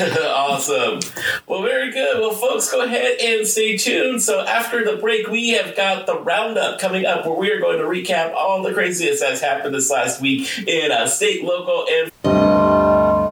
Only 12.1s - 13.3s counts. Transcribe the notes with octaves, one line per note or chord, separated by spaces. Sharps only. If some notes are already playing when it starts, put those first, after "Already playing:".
D2 G2 C3 G3 A3 F4 D#5